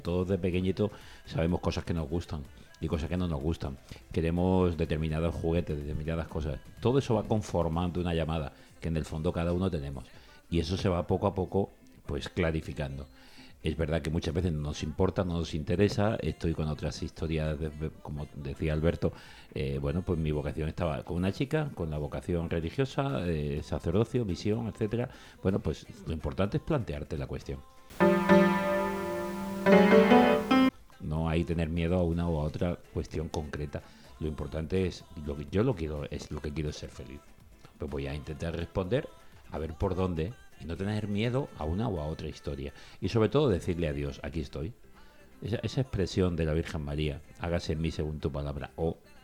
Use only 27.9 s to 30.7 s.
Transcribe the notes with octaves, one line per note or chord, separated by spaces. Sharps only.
F3 G3
F3 G3
G3
F#3 G#3
G3 A3
A3 B3
C4